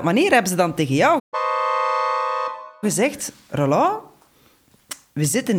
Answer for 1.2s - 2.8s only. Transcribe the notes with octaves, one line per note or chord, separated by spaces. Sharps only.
B4 C5 D#5 A5 C6 C#6